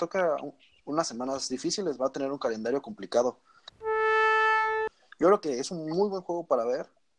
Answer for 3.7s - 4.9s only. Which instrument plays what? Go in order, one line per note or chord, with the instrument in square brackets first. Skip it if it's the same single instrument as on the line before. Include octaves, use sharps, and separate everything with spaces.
[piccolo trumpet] A4